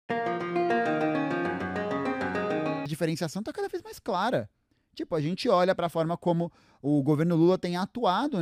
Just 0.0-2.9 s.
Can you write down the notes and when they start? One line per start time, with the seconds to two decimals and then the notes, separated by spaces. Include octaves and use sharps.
0.10 A#3
0.26 F3
0.40 F3
0.56 F4
0.70 A#3
0.86 D#3
1.01 D#3
1.15 C#4
1.31 F3
1.45 F#2
1.60 F#2
1.76 G#3
1.91 C#3
2.05 C4
2.21 F#2
2.35 G#3
2.50 D#3
2.66 C#4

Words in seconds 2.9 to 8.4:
diferenciação tá cada vez mais clara. Tipo, a gente olha para a forma como o governo Lula tem atuado